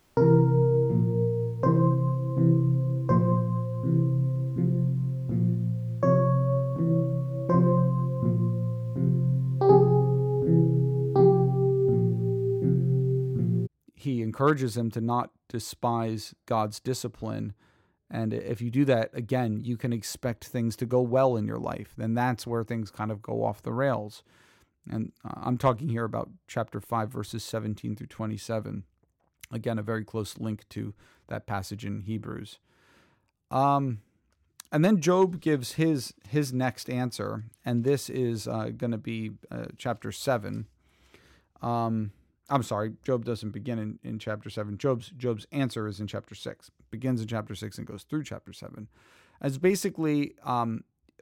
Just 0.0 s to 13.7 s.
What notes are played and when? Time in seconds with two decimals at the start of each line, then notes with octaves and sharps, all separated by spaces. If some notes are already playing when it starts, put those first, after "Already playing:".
0.17 C3 E3 A#4
0.90 A#2 F3
1.63 C3 E3 C5
2.37 C3 E3
3.09 A#2 F3 C5
3.83 C3 E3
4.56 C3 F3
5.29 A#2 F3
6.03 C3 F3 C#5
6.76 C3 E3
7.49 C3 F3 C5
8.22 A#2 F3
8.96 C3 F3
9.61 G4
9.69 C3 F3 G#4
10.42 C3 E3
11.16 C3 F3 G4
11.88 A#2 F3
12.62 C3 F3
13.36 A#2 F3